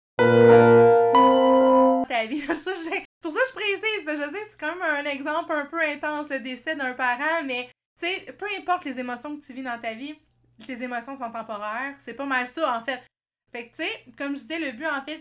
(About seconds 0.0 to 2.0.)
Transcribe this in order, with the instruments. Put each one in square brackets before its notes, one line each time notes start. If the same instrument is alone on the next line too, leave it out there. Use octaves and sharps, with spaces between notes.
[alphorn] A#2 [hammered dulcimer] A#4 [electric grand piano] B4
[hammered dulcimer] A#4 F5 A5
[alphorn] C4 [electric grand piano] B5
[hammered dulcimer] F5